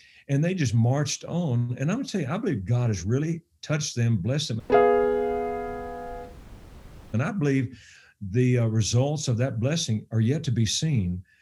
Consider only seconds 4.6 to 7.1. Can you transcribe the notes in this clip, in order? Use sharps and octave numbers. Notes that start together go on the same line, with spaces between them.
B3 G#4 F5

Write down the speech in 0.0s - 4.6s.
and they just marched on. And i'm going to tell you i believe god has really touched them blessed them